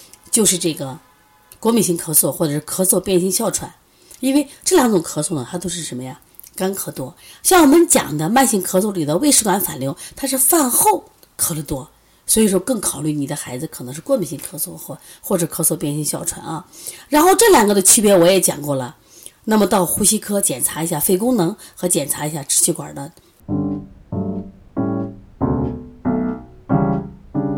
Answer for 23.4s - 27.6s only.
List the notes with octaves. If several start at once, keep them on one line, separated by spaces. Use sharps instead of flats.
G2 D3 G3 C#4
G2 F#3 A3
A2 G3 C#4 E4
E1 D2 C#3
B1 B2 A3
C#2 C#3 E3 G3 C#4
C#3 G3 D4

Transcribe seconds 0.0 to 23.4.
就是这个过敏性咳嗽或者是咳嗽变性哮喘，因为这两种咳嗽呢，它都是什么呀？干咳多。像我们讲的慢性咳嗽里的胃食管反流，它是饭后咳的多，所以说更考虑你的孩子可能是过敏性咳嗽或或者咳嗽变性哮喘啊。然后这两个的区别我也讲过了，那么到呼吸科检查一下肺功能和检查一下支气管的。